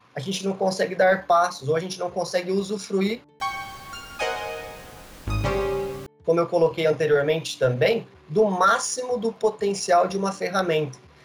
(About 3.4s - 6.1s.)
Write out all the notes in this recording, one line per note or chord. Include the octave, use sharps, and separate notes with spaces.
G5 C#6 G6
F6
A#4 C5 D#5 F#5 G#5 D#6
G#1 D#6
C#3 G3 C#4 G4 C5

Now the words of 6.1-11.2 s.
como eu coloquei anteriormente também, do máximo do potencial de uma ferramenta.